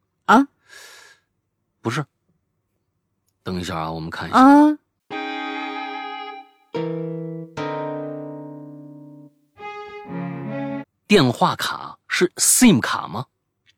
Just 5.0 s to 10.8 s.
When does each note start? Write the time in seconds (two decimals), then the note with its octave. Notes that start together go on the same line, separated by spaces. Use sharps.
5.11 C#4 D#4 G#4 G5
6.75 E3 A#4
7.57 D3 C4 D#4 A#4 B4
9.60 G#4
10.08 C#3 F3 A#3
10.45 A3 C#4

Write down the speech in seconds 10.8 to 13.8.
电话卡是 SIM 卡吗？